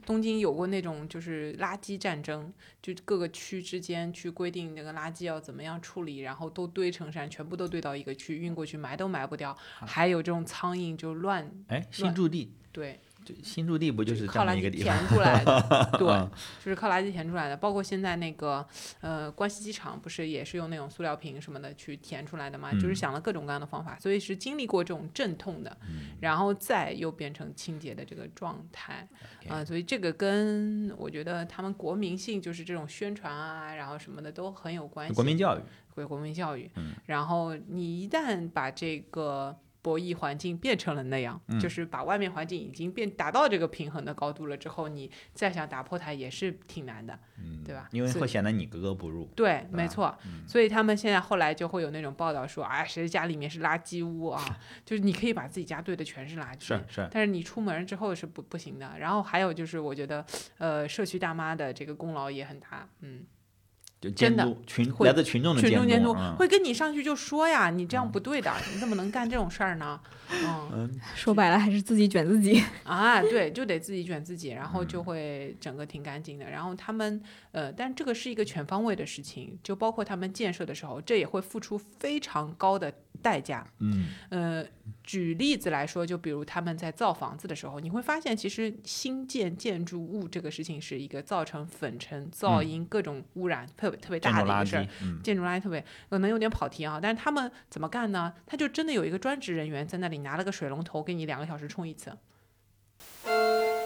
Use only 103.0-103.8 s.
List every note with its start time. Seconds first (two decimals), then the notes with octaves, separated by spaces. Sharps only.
103.24 A3 F5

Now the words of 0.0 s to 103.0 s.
东京有过那种就是垃圾战争，就各个区之间去规定那个垃圾要怎么样处理，然后都堆成山，全部都堆到一个区，运过去埋都埋不掉，还有这种苍蝇就乱哎，新驻地，对，就新驻地不就是这靠垃圾么一个地方？填出来的， 对嗯，就是靠垃圾填出来的。包括现在那个呃关西机场不是也是用那种塑料瓶什么的去填出来的嘛，就是嗯想了各种各样的方法，所以是经历过这种阵痛的，然后再又变成清洁的这个状态啊、所以这个跟我觉得他们国民性就是这种宣传啊，然后什么的都很有关系。国民教育，对国民教育，嗯然后你一旦把这个博弈环境变成了那样，嗯就是把外面环境已经变达到这个平衡的高度了之后，你再想打破它也是挺难的，嗯，对吧因为会显得你格格不入。对，没错。嗯所以他们现在后来就会有那种报道说，哎，谁家里面是垃圾屋啊？就是你可以把自己家堆的全是垃圾，是是，但是你出门之后是不不行的。然后还有就是，我觉得，呃，社区大妈的这个功劳也很大，嗯。就监真的督群会来自群众的群众监督嗯会跟你上去就说呀，你这样不对的，你怎么能干这种事儿呢？嗯 说白了还是自己卷自己。啊，对，就得自己卷自己，然后嗯就会整个挺干净的。然后他们呃，但这个是一个全方位的事情，就包括他们建设的时候，这也会付出非常高的代价。嗯呃，举例子来说，就比如他们在造房子的时候，你会发现，其实新建建筑物这个事情是一个造成粉尘、噪音、各种污染特别特别大的一个事儿建筑垃圾特别可能有点跑题啊，但是他们怎么干呢？他就真的有一个专职人员在那里拿了个水龙头，给你两个小时冲一次。